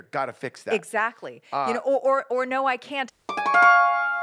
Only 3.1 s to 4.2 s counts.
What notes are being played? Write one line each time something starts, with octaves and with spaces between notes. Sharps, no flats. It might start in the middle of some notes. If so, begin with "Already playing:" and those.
D6
G#5
C#6
F5
C#6